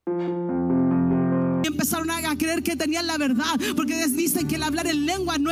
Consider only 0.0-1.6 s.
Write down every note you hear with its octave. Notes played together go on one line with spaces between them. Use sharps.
F3
F3
F2
C3
F2
C3
C4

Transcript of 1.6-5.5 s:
empezaron a, creer que tenían la verdad, porque dicen que el hablar en lengua no